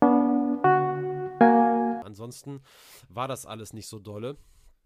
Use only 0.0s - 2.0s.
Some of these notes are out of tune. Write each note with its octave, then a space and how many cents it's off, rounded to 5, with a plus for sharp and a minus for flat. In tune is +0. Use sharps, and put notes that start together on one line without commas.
B3 -25 D4 -35
D3 -30 F#4 +0
A#3 +0 F#4 +0 G#5 +0